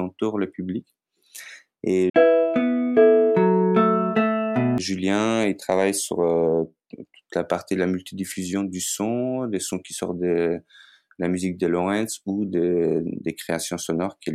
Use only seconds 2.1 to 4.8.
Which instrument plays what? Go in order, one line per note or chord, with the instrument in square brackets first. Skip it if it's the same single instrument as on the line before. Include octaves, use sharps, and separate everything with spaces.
[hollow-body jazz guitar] E4 [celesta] B4
[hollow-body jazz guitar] B3
[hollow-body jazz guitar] E4 [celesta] A4
[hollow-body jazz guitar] F#3
A3
A3
B2